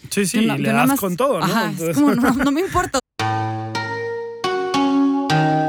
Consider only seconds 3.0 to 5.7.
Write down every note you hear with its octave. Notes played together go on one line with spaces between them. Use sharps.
A2
A#4
F#4
C#4
D#3